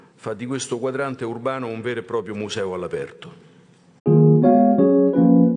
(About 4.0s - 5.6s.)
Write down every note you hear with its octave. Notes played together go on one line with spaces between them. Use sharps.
D#3 F#3 A#3 F4 G#4
G#3 B3 F#4 C#5 F5
F#3 C#4 G#4 C#5
F3 A#3 C#4 F4 B4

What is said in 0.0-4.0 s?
fa di questo quadrante urbano un vero e proprio museo all'aperto.